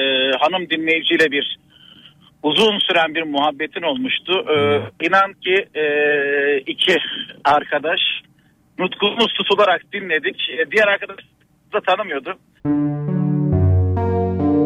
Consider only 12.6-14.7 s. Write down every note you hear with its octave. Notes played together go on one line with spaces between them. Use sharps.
D3
F#3
F#2
A#3
D3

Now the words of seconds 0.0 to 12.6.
hanım dinleyiciyle bir uzun süren bir muhabbetin olmuştu. Ee, inan ki e, iki arkadaş nutkumuz tutularak dinledik. E, Diğer arkadaş da tanımıyordu.